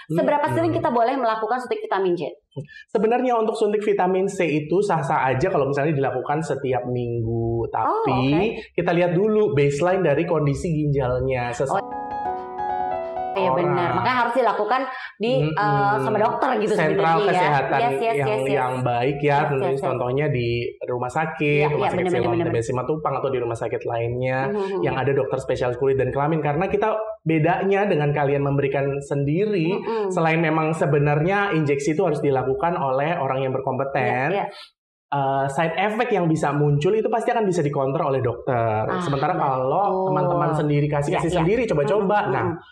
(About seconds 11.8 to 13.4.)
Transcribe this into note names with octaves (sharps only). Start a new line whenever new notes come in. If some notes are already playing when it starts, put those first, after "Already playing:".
Already playing: C#3 G#3 B3
G#5
G#5
F#3 B3 F#4 B4 F#5
G#5
F#5
F#5
E5
F#5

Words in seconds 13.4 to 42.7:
iya benar. Makanya harus dilakukan di Mm-mm. eh, sama dokter gitu Sentral ya. kesehatan Yes, yes, yang yes, yes. yang baik ya, Yes, yes, yes. contohnya di rumah sakit, Iya, rumah iya, sakit Siloam. TBC Matupang atau di rumah sakit lainnya Mhm. yang ada dokter spesialis kulit dan kelamin karena kita bedanya dengan kalian memberikan sendiri Mm-mm. selain memang sebenarnya injeksi itu harus dilakukan oleh orang yang berkompeten Iya, iya. uh, side effect yang bisa muncul itu pasti akan bisa dikontrol oleh dokter. Ah, Sementara betul. kalau teman-teman sendiri kasih kasih Iya, sendiri coba-coba, Mm-mm, nah